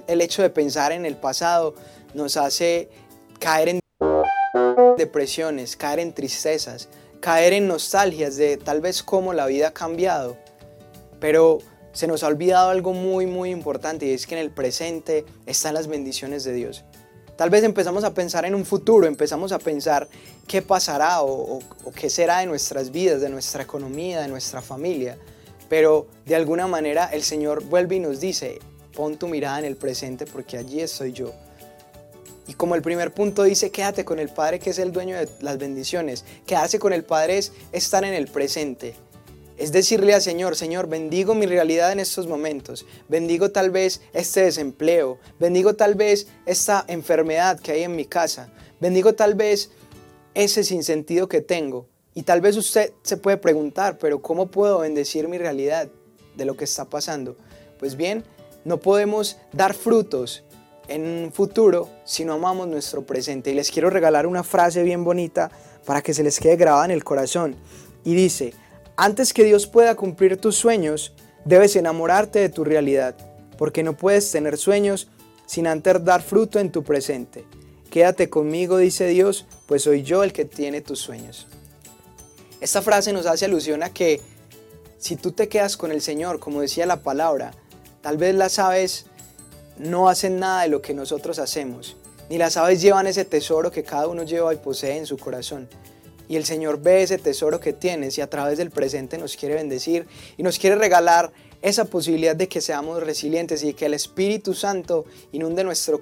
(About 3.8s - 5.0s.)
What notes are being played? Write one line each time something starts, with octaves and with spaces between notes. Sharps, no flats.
D#2
G5
B2
B3